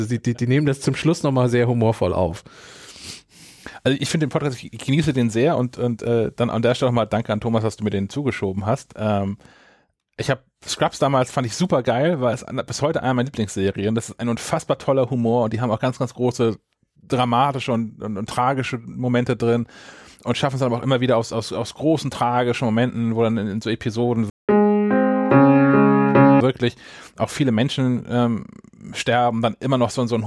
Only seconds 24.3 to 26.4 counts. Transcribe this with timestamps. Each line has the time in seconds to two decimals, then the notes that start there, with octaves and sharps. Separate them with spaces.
24.49 G#3
24.91 C4
25.31 C#3
25.73 G#3
26.15 C#3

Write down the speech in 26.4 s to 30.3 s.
wirklich auch viele Menschen ähm, sterben, dann immer noch so, so einen